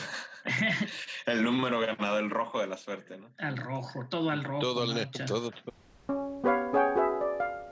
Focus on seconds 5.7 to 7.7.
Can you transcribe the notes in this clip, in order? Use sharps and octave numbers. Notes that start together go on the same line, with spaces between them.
C#4
B3 G4 B4 C#5 F5
C#4 G#4 C#5 F#5 G5
F#4 G#4 B4 E5
D5
F5